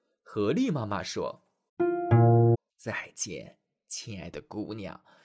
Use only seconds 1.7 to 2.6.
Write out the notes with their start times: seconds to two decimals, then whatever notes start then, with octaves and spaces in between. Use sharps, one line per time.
1.80 F4
2.11 A#2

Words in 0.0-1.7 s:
合力妈妈说